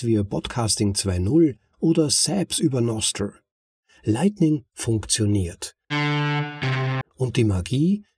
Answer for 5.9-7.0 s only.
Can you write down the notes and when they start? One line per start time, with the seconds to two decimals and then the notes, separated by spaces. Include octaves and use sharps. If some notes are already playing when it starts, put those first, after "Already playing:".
Already playing: D3
6.63 C3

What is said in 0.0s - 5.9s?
via Podcasting 2.0 oder Saps über Nostr. Lightning funktioniert